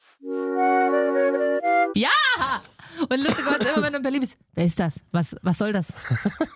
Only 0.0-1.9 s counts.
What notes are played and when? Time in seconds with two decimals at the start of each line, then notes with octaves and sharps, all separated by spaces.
0.21 C#4 F#4 A#4
0.56 F#5
0.91 D5
1.15 C#5
1.32 C#5
1.38 D5
1.62 E4 G4 B4 F5